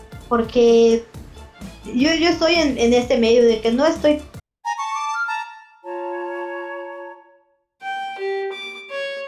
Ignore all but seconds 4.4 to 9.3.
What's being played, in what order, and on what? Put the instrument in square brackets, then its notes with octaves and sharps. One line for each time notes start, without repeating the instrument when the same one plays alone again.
[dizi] G#5 [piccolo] A#5
[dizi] A5 [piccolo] C#6
[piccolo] D6
F6
[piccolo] A5 [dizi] A#5
[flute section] F4 C#5 A5 A#5
[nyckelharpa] G5
G4
D6
C#5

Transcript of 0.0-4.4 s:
Porque yo, yo estoy en, en este medio de que no estoy